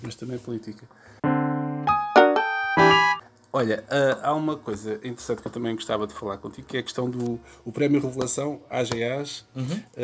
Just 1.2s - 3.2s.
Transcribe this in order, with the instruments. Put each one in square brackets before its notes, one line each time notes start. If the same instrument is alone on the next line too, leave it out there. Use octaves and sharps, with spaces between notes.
[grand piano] D3 C4
G#5 D#6
[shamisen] D4 F#4 A#4
[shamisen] A4 [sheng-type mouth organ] G5
[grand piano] E3 D4 G4 [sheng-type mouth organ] G#5 B5
[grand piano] D6 F7